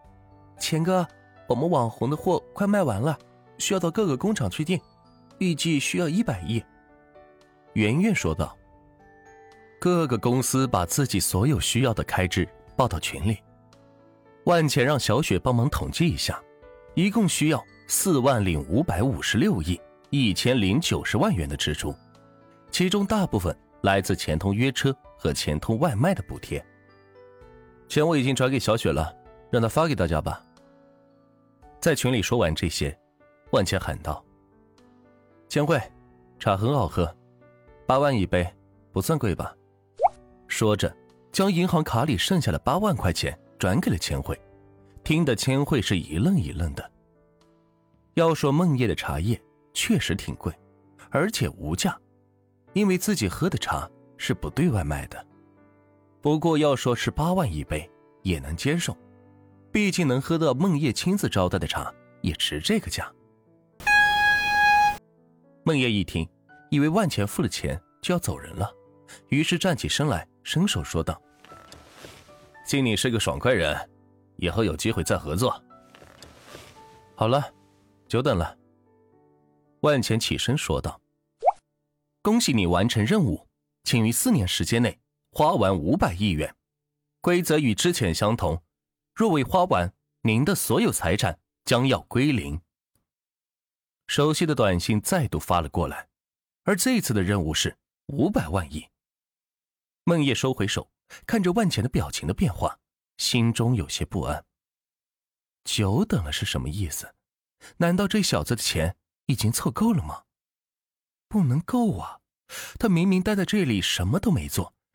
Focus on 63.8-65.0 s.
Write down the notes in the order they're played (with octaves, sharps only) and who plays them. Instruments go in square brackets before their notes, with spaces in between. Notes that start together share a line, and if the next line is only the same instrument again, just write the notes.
[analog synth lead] G#5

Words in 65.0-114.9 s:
孟叶一听，以为万钱付了钱就要走人了，于是站起身来，伸手说道。敬你是个爽快人，以后有机会再合作。好了，久等了。万钱起身说道：“恭喜你完成任务，请于四年时间内花完五百亿元。规则与之前相同，若未花完，您的所有财产将要归零。”熟悉的短信再度发了过来，而这次的任务是五百万亿。孟叶收回手。看着万钱的表情的变化，心中有些不安。久等了是什么意思？难道这小子的钱已经凑够了吗？不能够啊！他明明待在这里什么都没做，